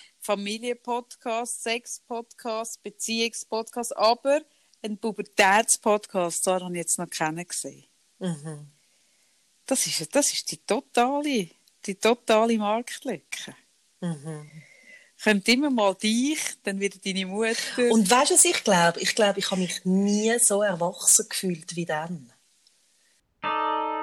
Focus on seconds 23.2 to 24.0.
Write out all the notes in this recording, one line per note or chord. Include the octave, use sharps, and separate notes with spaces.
D#4 A4 D5